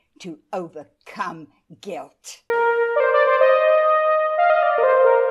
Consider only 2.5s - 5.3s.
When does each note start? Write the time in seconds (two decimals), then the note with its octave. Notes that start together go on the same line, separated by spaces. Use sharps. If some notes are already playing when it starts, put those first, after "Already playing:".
Already playing: A#4
2.96 D5
3.00 C5
3.14 D5
3.27 C5
3.41 D#5
4.38 F5
4.50 D#5
4.63 D5
4.78 A#4
4.83 C5
5.05 A#4